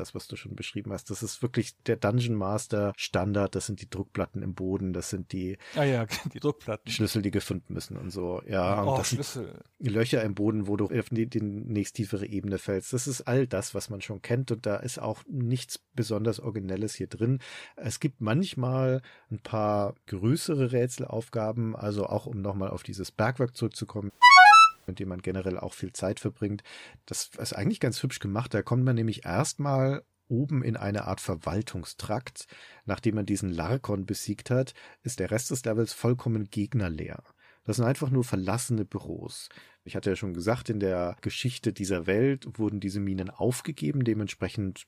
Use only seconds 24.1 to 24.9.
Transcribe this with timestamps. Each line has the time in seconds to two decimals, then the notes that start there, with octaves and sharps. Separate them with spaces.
24.23 B5
24.30 C#6
24.37 F#5
24.45 G#5
24.52 E6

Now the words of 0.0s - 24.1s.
das, was du schon beschrieben hast. Das ist wirklich der Dungeon Master Standard, das sind die Druckplatten im Boden, das sind die, ah ja, die Druckplatten. Schlüssel, die gefunden müssen und so. Ja, oh, das Schlüssel. Löcher im Boden, wo du auf die, die nächst tiefere Ebene fällst. Das ist all das, was man schon kennt und da ist auch nichts besonders Originelles hier drin. Es gibt manchmal ein paar größere Rätselaufgaben, also auch um nochmal auf dieses Bergwerk zurückzukommen,